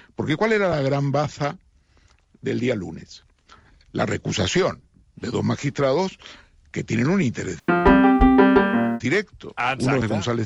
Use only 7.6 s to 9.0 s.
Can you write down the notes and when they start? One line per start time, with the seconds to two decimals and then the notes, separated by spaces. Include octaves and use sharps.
7.68 F3
7.86 G3 C4
8.03 G4
8.21 C4 G4
8.38 G3
8.56 G3 A#3
8.73 A#2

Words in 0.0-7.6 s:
porque ¿cuál era la gran baza del día lunes? La recusación de dos magistrados que tienen un interés